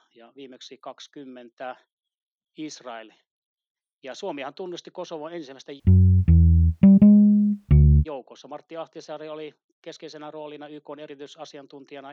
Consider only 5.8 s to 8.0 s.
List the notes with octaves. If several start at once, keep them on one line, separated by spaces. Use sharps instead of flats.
F#2
E2
G3
G#3
D2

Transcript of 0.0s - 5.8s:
ja viimeksi 20 Israel. Ja Suomihan tunnusti Kosovon ensimmäisten